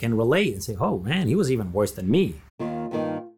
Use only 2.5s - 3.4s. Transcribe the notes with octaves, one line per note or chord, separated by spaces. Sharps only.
D#2 D#3 A#3 F4
G2 D#3 A#3 D#4